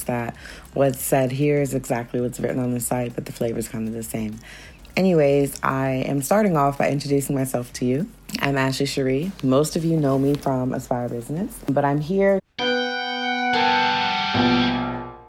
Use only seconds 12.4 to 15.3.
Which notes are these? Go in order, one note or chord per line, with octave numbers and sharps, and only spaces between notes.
B3 F#5 G5
G3 G#4 A#4 G5 A5
A#1 B2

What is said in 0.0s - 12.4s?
that what's said here is exactly what's written on the site, but the flavor is kind of the same. Anyways, I am starting off by introducing myself to you. I'm Ashley Cherie. Most of you know me from Aspire Business, but I'm here